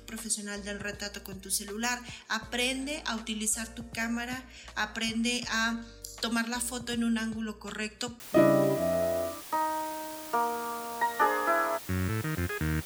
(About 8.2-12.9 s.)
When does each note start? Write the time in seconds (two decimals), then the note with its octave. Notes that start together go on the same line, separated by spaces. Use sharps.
8.34 C#3 G3 D4 E4 D#5
8.78 F2 E5
9.52 D#4
10.33 A#3
11.01 A#5
11.19 D4 G#4 C5
11.47 E4
11.89 F#2
12.09 A2
12.24 D#3
12.37 F2
12.49 G#4
12.61 D#2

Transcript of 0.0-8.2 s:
profesional del retrato con tu celular, aprende a utilizar tu cámara, aprende a tomar la foto en un ángulo correcto